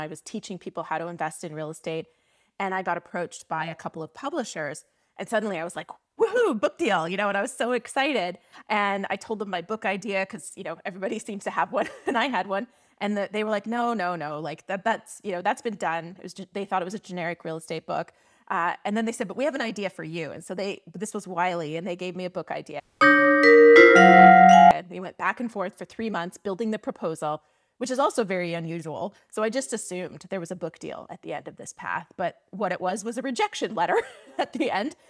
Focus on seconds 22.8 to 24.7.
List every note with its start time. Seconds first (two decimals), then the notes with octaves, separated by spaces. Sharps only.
23.01 D4 C#5 D#6 G6 A#6
23.43 A#4 B6
23.76 E4 F4 C5 B6 C7
23.95 F#3 F5 F#5 F6 A#6
24.49 F5 F#5 G#5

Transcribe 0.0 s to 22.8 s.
I was teaching people how to invest in real estate, and I got approached by a couple of publishers. And suddenly I was like, woohoo, book deal, you know, and I was so excited. And I told them my book idea because, you know, everybody seems to have one, and I had one. And the, they were like, no, no, no, like that, that's, you know, that's been done. It was just, they thought it was a generic real estate book. Uh, and then they said, but we have an idea for you. And so they, this was Wiley, and they gave me a book idea.